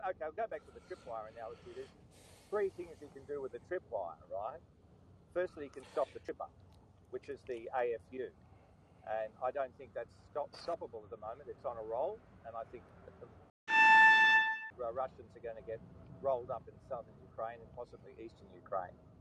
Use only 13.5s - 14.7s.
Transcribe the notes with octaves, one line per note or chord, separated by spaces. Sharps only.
A5